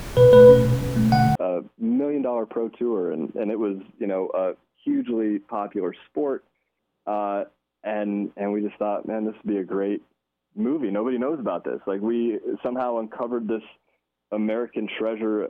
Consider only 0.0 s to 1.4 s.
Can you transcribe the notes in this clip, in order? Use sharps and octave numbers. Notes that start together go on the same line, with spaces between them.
B2 B4
A3 B4
C#4
B2
B2
A3
D3 F#5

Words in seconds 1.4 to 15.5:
a million dollar pro tour, and and it was you know a hugely popular sport uh, and and we just thought, man, this would be a great movie. Nobody knows about this. Like we somehow uncovered this American treasure,